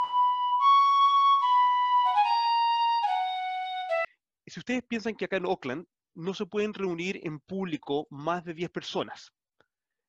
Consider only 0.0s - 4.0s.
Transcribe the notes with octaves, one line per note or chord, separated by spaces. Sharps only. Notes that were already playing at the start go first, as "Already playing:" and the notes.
Already playing: B5
C#6
B5
F#5
G#5
A#5
G#5
F#5
E5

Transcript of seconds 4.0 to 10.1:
si ustedes piensan que acá en Oakland no se pueden reunir en público más de 10 personas.